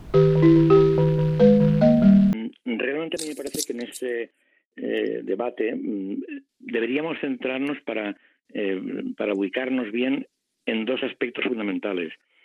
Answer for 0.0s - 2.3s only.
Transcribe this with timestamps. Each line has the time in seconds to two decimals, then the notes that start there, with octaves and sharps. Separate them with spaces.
0.14 D#3 G4
0.35 D#3
0.42 E4
0.56 D#3
0.70 G4
0.77 D#3
0.98 D#3
1.18 D#3
1.40 G#3 B4
1.60 D#3
1.81 A#3 D#5
2.02 G3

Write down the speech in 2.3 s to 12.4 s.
Realmente a mí me parece que en este eh, debate, mm, deberíamos centrarnos para, eh, para ubicarnos bien en dos aspectos fundamentales.